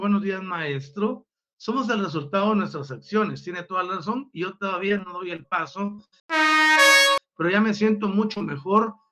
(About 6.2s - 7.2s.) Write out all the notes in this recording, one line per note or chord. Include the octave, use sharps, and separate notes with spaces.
D#4
C#5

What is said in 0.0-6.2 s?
Buenos días, maestro. Somos el resultado de nuestras acciones. Tiene toda la razón. Yo todavía no doy el paso,